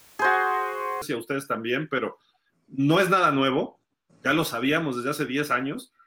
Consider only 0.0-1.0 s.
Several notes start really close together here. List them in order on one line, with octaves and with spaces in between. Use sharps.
G#4 C5 F#4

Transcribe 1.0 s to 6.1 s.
si a ustedes también, pero no es nada nuevo. Ya lo sabíamos desde hace 10 años.